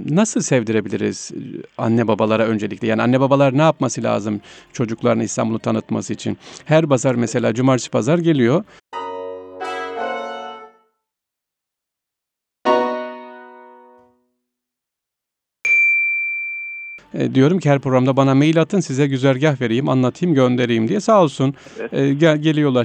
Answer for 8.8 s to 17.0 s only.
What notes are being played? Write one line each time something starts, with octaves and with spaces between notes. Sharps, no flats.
F#2 A#5 B5 D#6
E4 F#4 G#4 F#5
A#3 A4 C5 F#5
B3 F#4 D#5 A#5 C#6
D7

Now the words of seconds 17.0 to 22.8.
E, diyorum ki her programda bana mail atın size güzergah vereyim, anlatayım, göndereyim diye. Sağ olsun e, gel, geliyorlar.